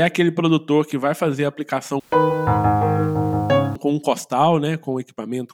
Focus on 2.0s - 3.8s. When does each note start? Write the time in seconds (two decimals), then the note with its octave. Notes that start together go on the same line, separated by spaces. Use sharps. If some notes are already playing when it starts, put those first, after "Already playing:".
2.12 D#3 B4
2.30 D#3
2.47 G#2
2.64 G#2
2.81 D#3
2.98 D#3
3.15 G#2
3.32 G#2
3.50 C#3 C#5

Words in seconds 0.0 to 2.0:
aquele produtor que vai fazer a aplicação